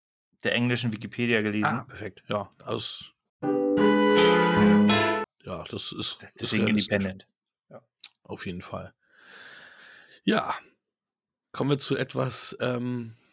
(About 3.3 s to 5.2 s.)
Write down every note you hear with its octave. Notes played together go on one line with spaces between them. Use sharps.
B3 D4 G4
G#3 B4
F3 G#4 A4
G#2
E4 F4 A4 A5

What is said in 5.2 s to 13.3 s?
ja, das ist, das ist independent. Ja. Auf jeden Fall. Ja, kommen wir zu etwas ähm,